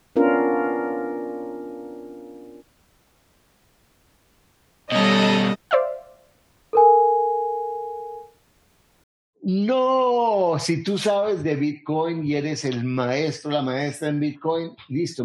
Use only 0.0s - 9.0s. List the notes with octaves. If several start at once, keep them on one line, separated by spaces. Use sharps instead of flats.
B3 C#4 D4 F4 A#4
B2 G3 C#4 A4 D#5
C5 D5 E5 F5
A4 A#4 G#5